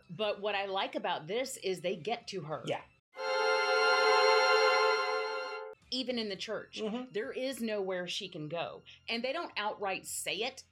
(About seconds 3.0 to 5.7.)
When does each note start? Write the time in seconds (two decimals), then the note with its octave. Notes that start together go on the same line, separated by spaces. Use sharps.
3.19 G#4 A4 C5 F#5 C6 F6